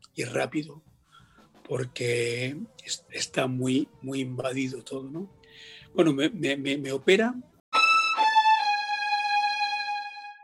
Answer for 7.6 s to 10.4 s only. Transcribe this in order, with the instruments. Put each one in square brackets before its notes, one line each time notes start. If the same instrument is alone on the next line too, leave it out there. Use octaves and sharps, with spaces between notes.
[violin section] E6
A5
G#5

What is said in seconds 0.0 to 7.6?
y rápido, porque está muy, muy invadido todo, ¿no? Bueno, me, me, me operan,